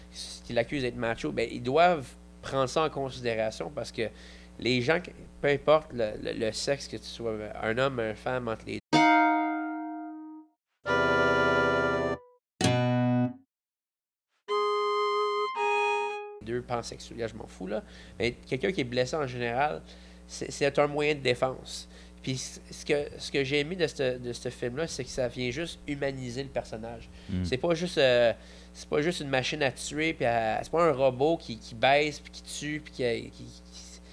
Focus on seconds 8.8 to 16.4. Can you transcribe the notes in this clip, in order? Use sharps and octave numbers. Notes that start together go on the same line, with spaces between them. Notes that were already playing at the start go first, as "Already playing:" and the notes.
D#4 F5 F#5
E2 C3 B4 D5 F6
B2 F#4
G#4 C6
G#4 G#5 A#5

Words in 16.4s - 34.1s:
deux, pansexuel, je m'en fous, là, mais quelqu'un qui est blessé en général, c'est un moyen de défense. Puis ce que, ce que j'ai aimé de ce de ce film-là, c'est que ça vient juste humaniser le personnage. Mm. C'est pas juste euh, c'est pas juste une machine à tuer, puis c'est pas un robot qui, qui baisse, puis qui tue, puis qui, qui, qui,